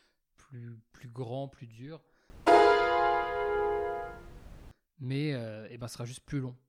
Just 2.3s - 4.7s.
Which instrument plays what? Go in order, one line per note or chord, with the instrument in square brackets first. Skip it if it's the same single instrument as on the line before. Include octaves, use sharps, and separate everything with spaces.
[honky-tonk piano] F4 G#4 A#4 B4 F5 C6